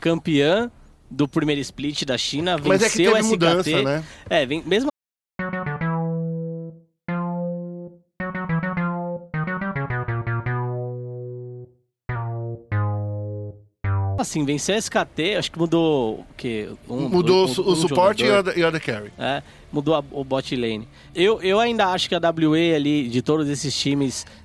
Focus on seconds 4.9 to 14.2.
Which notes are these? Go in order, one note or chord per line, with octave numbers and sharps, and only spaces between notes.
F#3
F#3
D3
E3
F3
F#3
F#3
E3
F#3
F3
D#3
F#3
G3
C#3
B2
A#2
A#2
B2
B2
A#2
G#2
G2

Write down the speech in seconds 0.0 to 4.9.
campeã do primeiro split da China, venceu Mas é que teve o SKT. mudança, né? É, ven- mesmo